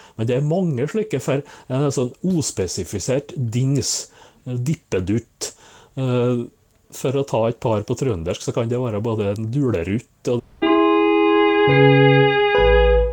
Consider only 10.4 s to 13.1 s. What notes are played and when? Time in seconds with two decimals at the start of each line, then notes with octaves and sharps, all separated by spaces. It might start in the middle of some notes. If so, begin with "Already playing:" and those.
10.62 E4 G#4 C6
11.67 C#3 B4 C7
12.55 A1 B4